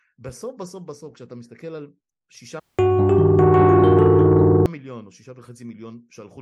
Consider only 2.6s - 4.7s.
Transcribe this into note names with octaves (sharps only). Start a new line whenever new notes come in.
G2 F#4
G2
G4
D#3
D#3 F#4
G2 F#4
F4
G2 A#4
D#3 A4
D#3
G2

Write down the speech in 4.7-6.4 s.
מיליון או שישה וחצי מיליון שהלכו